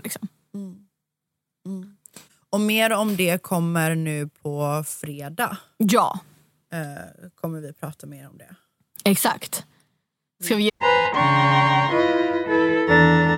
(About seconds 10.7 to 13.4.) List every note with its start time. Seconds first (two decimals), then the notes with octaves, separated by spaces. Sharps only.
10.81 B4 C5 G#5 A#5 C6
11.14 C#3 D4 G5 A#5 C6 C#6
11.91 E4 F4 B4 D#5
12.45 E4 A4 B4
12.87 E2 D#3 D4 A4 A#5 A6